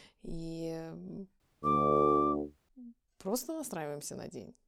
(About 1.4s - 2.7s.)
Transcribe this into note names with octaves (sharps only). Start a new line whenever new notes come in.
D2 D6